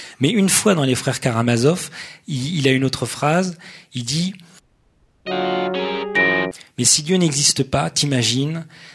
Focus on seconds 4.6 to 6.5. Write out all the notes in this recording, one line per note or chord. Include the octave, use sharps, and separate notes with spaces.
D3 F#3 F4 D#5 F#5
G3 C#4 G4 G#4 A#4
F#2 E3 F3 A#6 D7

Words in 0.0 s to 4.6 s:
Mais une fois dans les frères Karamazov, il, il a une autre phrase. Il dit